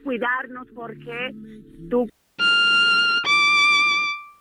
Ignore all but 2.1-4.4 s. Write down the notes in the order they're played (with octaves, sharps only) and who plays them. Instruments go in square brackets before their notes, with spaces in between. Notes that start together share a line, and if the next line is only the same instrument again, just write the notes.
[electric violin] F6
D6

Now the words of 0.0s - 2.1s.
cuidarnos, Jorge. Tú,